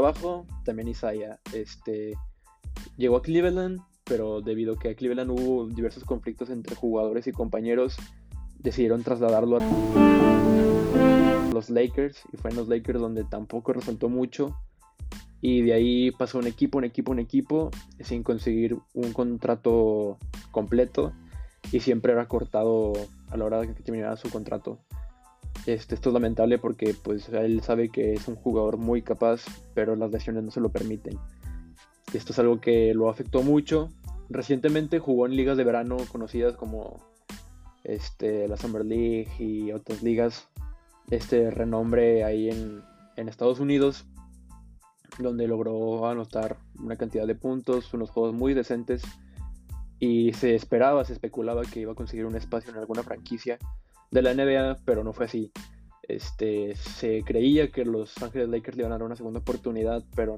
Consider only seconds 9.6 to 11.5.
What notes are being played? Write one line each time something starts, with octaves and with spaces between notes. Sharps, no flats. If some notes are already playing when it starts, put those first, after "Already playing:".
Already playing: A3
A2
G3 A3 D4
A2
G3 A3
E3
E3 C4
E4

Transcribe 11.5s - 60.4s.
los Lakers y fue en los Lakers donde tampoco resultó mucho y de ahí pasó un equipo, un equipo, un equipo, sin conseguir un contrato completo y siempre era cortado a la hora de que terminara su contrato. Este, esto es lamentable porque pues él sabe que es un jugador muy capaz, pero las lesiones no se lo permiten. Esto es algo que lo afectó mucho. Recientemente jugó en ligas de verano conocidas como este, la Summer League y otras ligas este renombre ahí en, en Estados Unidos donde logró anotar una cantidad de puntos, unos juegos muy decentes y se esperaba, se especulaba que iba a conseguir un espacio en alguna franquicia de la NBA, pero no fue así. Este, se creía que los Ángeles Lakers le iban una segunda oportunidad, pero